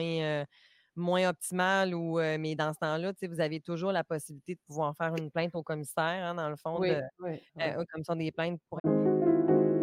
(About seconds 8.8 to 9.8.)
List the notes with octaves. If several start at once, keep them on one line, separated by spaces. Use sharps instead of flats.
D#3 G#3 C4
F#4
F4
E4
D#3 G#3 C4 F#4